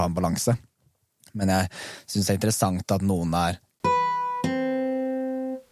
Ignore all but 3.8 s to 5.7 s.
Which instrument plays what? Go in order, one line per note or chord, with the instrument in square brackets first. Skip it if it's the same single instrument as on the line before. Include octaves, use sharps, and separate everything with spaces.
[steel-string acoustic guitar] B4
C4